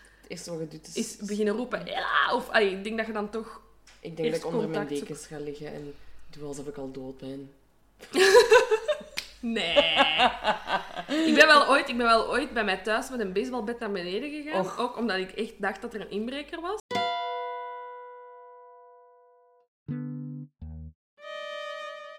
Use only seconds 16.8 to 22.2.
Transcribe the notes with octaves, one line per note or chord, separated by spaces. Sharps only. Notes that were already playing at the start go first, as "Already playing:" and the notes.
B4 F5
D3 B3
D#2
D5 D#5